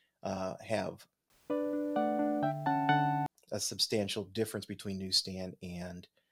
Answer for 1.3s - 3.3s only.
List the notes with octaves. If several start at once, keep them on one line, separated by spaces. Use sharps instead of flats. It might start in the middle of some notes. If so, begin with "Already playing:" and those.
D4 B4 D5
D4
A3 D5 F#5
D4
D3 E5 G5
C#4 F#5 A5
D3 F#5 A5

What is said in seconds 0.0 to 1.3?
uh, have